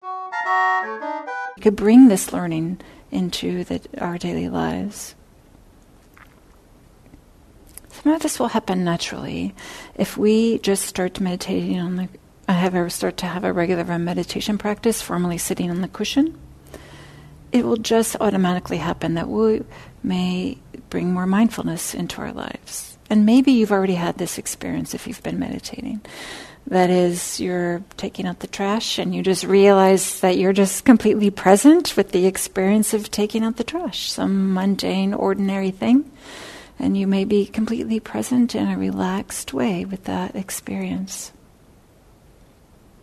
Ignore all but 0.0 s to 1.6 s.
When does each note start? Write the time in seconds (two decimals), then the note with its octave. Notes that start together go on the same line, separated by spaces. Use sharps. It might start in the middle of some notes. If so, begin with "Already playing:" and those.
0.03 F#4
0.32 F5 A5 A#5
0.45 F#4 E5 A#5
0.83 A3 C#5
1.01 D4 D#4
1.27 B4 G5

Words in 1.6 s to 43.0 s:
could bring this learning into the, our daily lives. Some of this will happen naturally if we just start meditating on the. I have a, start to have a regular meditation practice, formally sitting on the cushion. It will just automatically happen that we may bring more mindfulness into our lives. And maybe you've already had this experience if you've been meditating. That is, you're taking out the trash and you just realize that you're just completely present with the experience of taking out the trash, some mundane, ordinary thing. And you may be completely present in a relaxed way with that experience.